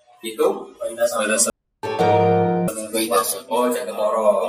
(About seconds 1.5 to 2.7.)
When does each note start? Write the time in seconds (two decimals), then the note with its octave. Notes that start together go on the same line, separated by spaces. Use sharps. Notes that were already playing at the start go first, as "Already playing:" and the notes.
1.83 G4 A4 C#5 A5
1.99 G#2 F3 A#4 D#5 F#5 G5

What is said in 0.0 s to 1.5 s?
Itu